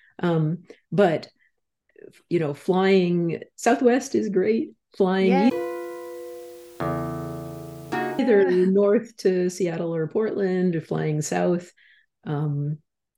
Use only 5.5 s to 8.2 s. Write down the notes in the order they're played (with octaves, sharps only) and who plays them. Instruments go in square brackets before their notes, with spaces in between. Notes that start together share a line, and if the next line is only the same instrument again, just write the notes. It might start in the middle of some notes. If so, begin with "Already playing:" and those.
[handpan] F4 [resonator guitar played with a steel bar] B4
[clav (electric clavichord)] E2 [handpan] C#3 A4
[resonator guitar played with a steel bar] A#3 F#4 G#4 [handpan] D4 D#4 F4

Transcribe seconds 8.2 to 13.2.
either north to seattle or portland or flying south um,